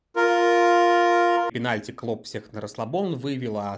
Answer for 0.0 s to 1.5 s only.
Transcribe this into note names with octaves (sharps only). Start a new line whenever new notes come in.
F4 A#4